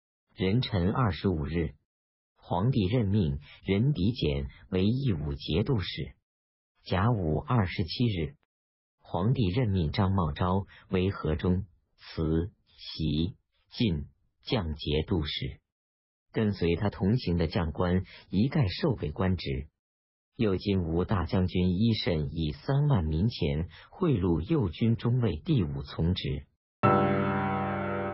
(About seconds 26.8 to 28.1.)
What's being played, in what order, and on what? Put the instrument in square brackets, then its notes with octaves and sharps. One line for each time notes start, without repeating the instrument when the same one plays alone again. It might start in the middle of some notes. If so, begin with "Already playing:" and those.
[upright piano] C#2 G2 E6